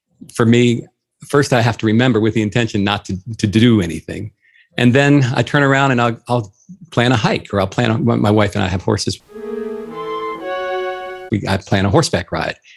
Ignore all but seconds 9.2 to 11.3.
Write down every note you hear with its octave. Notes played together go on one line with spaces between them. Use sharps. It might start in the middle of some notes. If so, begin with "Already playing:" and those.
A3 A#3 G#4
E3 A4 C6
F#4 C#5 F#5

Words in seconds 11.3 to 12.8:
We, I plan a horseback ride